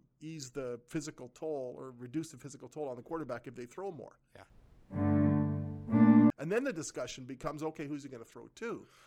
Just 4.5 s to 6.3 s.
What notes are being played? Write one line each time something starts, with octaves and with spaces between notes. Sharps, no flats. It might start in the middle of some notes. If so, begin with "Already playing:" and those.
G2 D3 A3
A#2 A3 D4